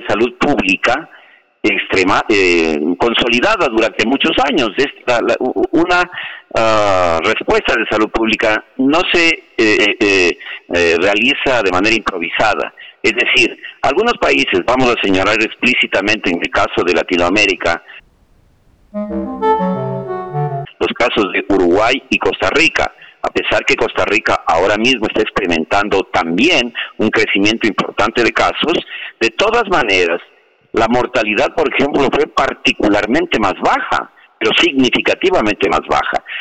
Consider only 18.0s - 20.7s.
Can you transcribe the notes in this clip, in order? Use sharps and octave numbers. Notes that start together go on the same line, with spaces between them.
G#3
C2
C4
A4
F#3
C3
F#4
D3
C#3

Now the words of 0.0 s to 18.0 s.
salud pública extrema, eh, consolidada durante muchos años. una ah, respuesta de salud pública no se eh, eh, realiza de manera improvisada. Es decir, algunos países, vamos a señalar explícitamente en el caso de Latinoamérica,